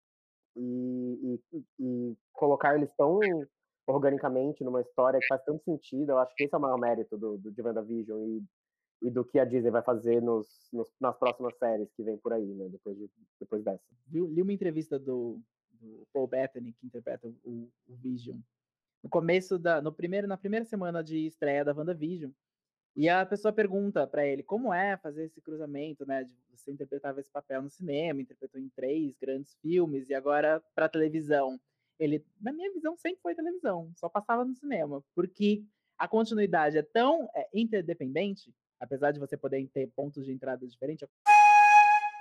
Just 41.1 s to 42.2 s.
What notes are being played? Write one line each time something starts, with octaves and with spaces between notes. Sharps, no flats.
G#5